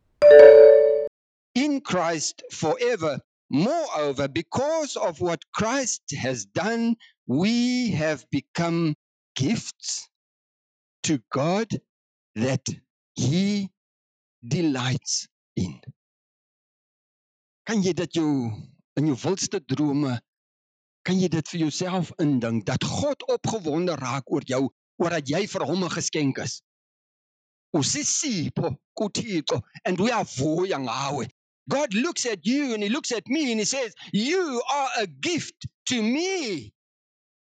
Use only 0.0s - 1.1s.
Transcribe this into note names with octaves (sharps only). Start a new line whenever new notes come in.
D5
A4
C#5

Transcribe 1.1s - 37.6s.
in Christ forever. Moreover, because of what Christ has done, we have become gifts to God that he delights in. Kan jy dit jou in jou wildste drome kan jy dit vir jouself indink dat God opgewonde raak oor jou oor dat jy vir hom 'n geskenk is. Usisipho kuThixo and uyavuya ngawe. God looks at you and he looks at me and he says, "You are a gift to me."